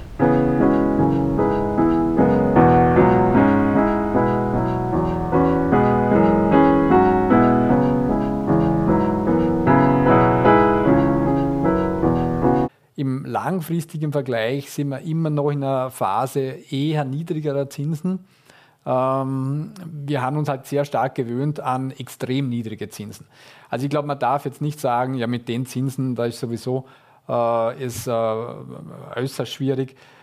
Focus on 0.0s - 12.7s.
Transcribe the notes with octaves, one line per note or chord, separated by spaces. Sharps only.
C#3 E3 B3 G#4
E3 G#3 C#4 F#4 B4
F#2 C#3 E3 C#4
G#2 G#3 E4 G#4 B4
E3 B3 E4 G#4
F#2 C#3 G#3 B3
E2 B2 B3 F#4
C#2 B2 F#3 B3
G#2 G#3 C#4
G#2 G#3 E4
B2 G#3 E4 B4
B2 F#3 E4
E2 B2 F#3
E2 E3 C#4 F#4 B4
B2 G#3 B3 G#4 B4
F#2 E3 G#3
E3 C#4 G#4 B4
G#2 F#3 C#4 F#4
B2 G#3 B3 E4
C#3 F#3 B3
C#3 G#3 E4
E2 C#3 E3 G#3 C#4
G#2 F#3 E4 B4
F#2 E3 B3
C#3 F#3 B3 E4 B4
B2 F#3 E4 G#4 B4
G#2 G#3 E4 G#4 B4
C#2 C#3 E3 C#4
C#3 E3 C#4 G#4
F#2 F#3 E4 B4
E2 B2 B3
C#3 E3 B3 F#4